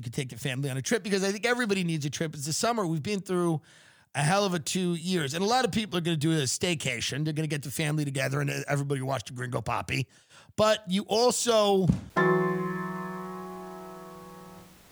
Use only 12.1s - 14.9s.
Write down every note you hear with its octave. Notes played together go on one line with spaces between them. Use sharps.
E3 F#3 C6 A6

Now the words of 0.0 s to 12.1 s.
You could take your family on a trip because I think everybody needs a trip. It's the summer. We've been through a hell of a two years, and a lot of people are going to do a staycation. They're going to get the family together and everybody watch the Gringo Poppy. But you also